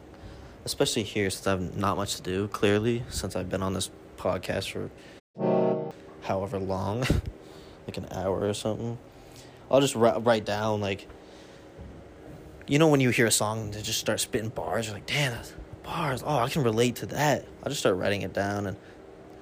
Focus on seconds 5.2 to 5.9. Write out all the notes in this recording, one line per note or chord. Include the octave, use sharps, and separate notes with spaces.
C3 D#3 F#3 A3